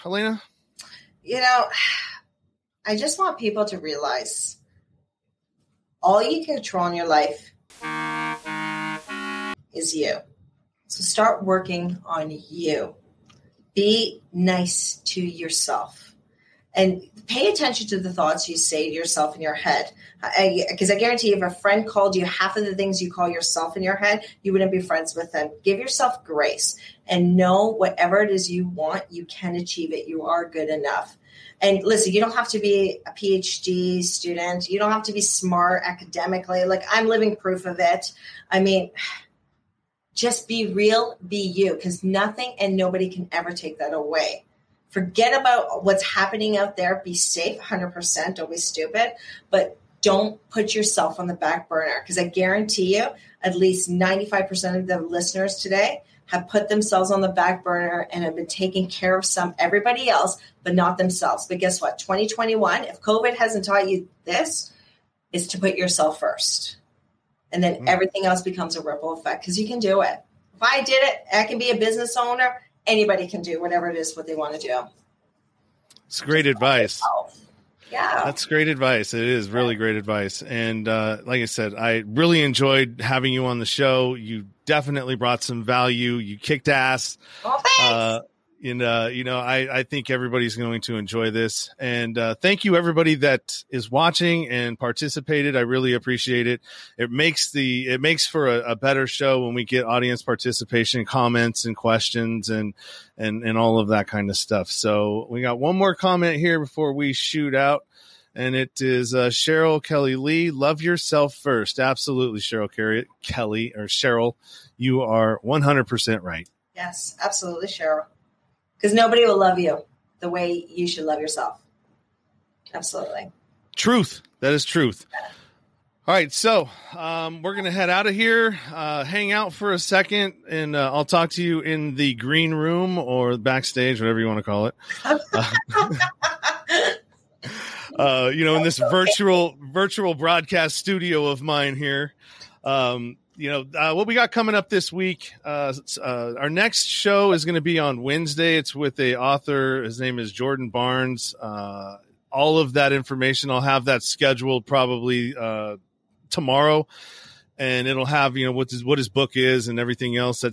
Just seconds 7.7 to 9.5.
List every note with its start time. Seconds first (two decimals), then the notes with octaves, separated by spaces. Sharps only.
7.82 D#3 A#3 D#4
8.45 D#3 G#3 D#4
9.08 G#3 C#4 F#4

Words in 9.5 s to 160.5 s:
is you. So start working on you be nice to yourself and pay attention to the thoughts you say to yourself in your head. Because I, I, guarantee if a friend called you half of the things you call yourself in your head, you wouldn't be friends with them. Give yourself grace and know whatever it is you want, you can achieve it. You are good enough. And listen, you don't have to be a PhD student. You don't have to be smart academically. Like I'm living proof of it. I mean, just be real, be you, because nothing and nobody can ever take that away. Forget about what's happening out there. Be safe, 100%. Don't be stupid, but don't put yourself on the back burner because I guarantee you, at least 95% of the listeners today have put themselves on the back burner and have been taking care of some everybody else, but not themselves. But guess what? 2021, if COVID hasn't taught you this, is to put yourself first and then mm. everything else becomes a ripple effect because you can do it. If I did it, I can be a business owner. Anybody can do whatever it is what they want to do. It's great advice. Yeah. That's great advice. It is really great advice. And uh, like I said, I really enjoyed having you on the show. You definitely brought some value. You kicked ass. Oh, thanks. Uh, and uh, you know, I, I think everybody's going to enjoy this. And uh, thank you, everybody that is watching and participated. I really appreciate it. It makes the it makes for a, a better show when we get audience participation, comments, and questions, and and and all of that kind of stuff. So we got one more comment here before we shoot out. And it is uh, Cheryl Kelly Lee. Love yourself first. Absolutely, Cheryl Kelly, Kelly or Cheryl. You are 100% right. Yes, absolutely, Cheryl because nobody will love you the way you should love yourself. Absolutely. Truth. That is truth. All right, so um, we're gonna head out of here, uh, hang out for a second, and uh, I'll talk to you in the green room or backstage, whatever you want to call it. Uh, uh, you know, in this virtual virtual broadcast studio of mine here. Um, you know uh, what we got coming up this week. Uh, uh, our next show is going to be on Wednesday. It's with a author. His name is Jordan Barnes. Uh, all of that information, I'll have that scheduled probably uh, tomorrow, and it'll have you know what his what his book is and everything else at